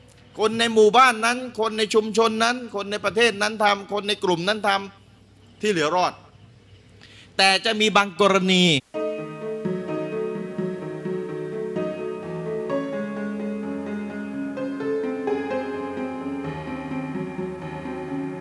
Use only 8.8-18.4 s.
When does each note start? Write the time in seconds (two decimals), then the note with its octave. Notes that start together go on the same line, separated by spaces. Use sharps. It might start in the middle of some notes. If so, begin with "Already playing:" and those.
8.94 A3 D#4
9.18 D#3
9.41 A3
9.65 F#3
9.88 D#3 D#4
10.12 A3
10.35 F#3
10.58 F#3
10.82 D#3
11.05 F#3
11.29 D#3
11.52 A3
11.76 F#3 D#4
11.99 A3
12.23 E2
12.46 A3
12.69 C#3 C#5
12.93 G#3
13.16 G#3
13.40 G#3
13.63 F#2
13.86 G#3
14.10 G#3
14.33 C#3
14.57 C#3 C5
14.80 C#3 A4
15.03 C4
15.27 F#2 G#4
15.50 C4 C5
15.74 F#2
15.97 C4
16.21 F#2
16.44 D#2
16.67 C4
16.91 C4
17.15 F#3
17.38 F#3
17.61 D#2
17.85 C4
18.08 C#3